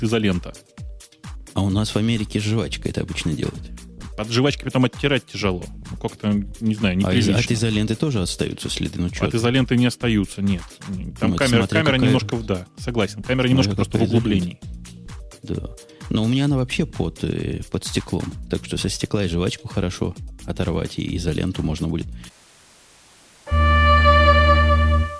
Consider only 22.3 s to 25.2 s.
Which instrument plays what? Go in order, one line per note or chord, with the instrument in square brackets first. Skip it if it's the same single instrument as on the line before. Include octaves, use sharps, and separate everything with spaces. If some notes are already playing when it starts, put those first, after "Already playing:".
[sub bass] D#2 [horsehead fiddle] D5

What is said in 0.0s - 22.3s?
изолента. А у нас в Америке жвачка это обычно делает. Под жвачкой потом оттирать тяжело. Ну, как-то, не знаю, А из- неприлично. от изоленты тоже остаются следы. Ну, что От изоленты не остаются, нет. Там Ну, камера, смотря камера какая- немножко, в- да, согласен. Камера немножко просто в углублении. Да. Но у меня она вообще под, э, под стеклом. Так что со стекла и жвачку хорошо оторвать, и изоленту можно будет.